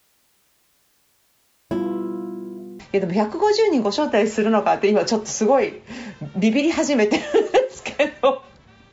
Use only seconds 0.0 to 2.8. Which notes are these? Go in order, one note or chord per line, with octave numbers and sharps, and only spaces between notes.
G3 B3 E4 F4